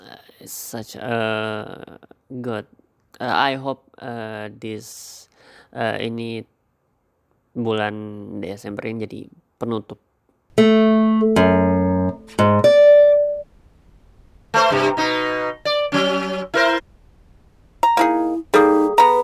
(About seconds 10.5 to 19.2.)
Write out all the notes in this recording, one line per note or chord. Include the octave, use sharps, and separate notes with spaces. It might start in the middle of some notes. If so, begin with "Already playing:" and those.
A3
F#2
G#2
D5
A3 C5
G2 C3
B2 D#4
D5
F#3 C#4
E4 A#4 C5
A#5
A#3 D#4 E4 G#4
G3 A#3 D#4 G#4 A4 D#6
B3 B4 A#5